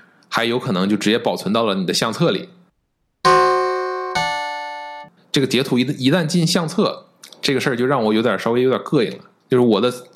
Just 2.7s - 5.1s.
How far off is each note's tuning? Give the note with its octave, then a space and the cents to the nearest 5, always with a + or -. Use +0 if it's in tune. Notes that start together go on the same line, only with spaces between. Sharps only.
F#4 +0 C5 +10 D#5 -45
D4 +0 F#5 -25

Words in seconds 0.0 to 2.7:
还有可能就直接保存到了你的相册里。